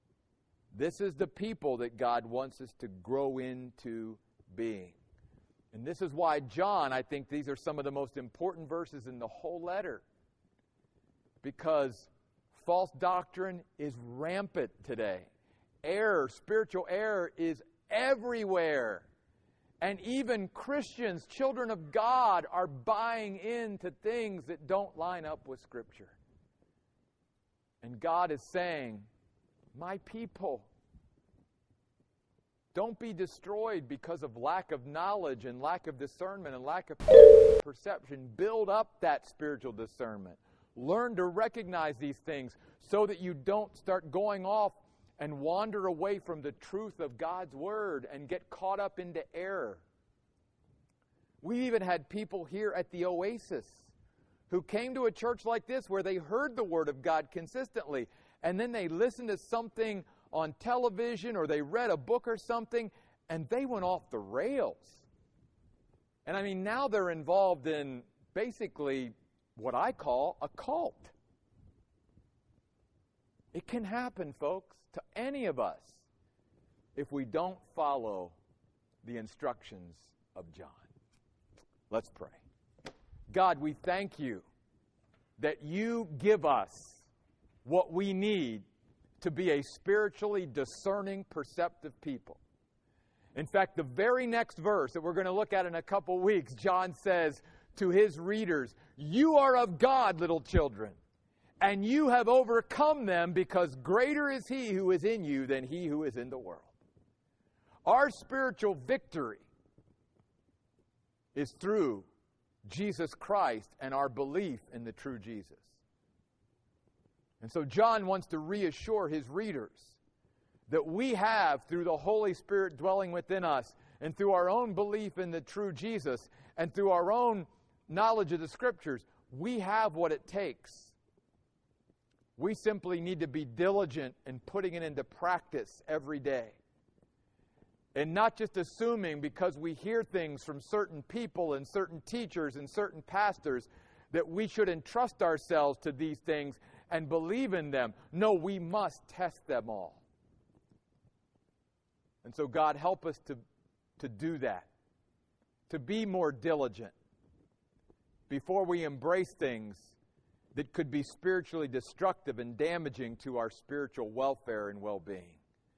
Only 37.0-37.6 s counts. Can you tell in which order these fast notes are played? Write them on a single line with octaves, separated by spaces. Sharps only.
D#5 C5 A#4 D5 A4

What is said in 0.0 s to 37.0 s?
This is the people that God wants us to grow into being. And this is why John, I think these are some of the most important verses in the whole letter. Because false doctrine is rampant today. Error, spiritual error is everywhere. And even Christians, children of God, are buying into things that don't line up with Scripture. And God is saying, My people, don't be destroyed because of lack of knowledge and lack of discernment and lack of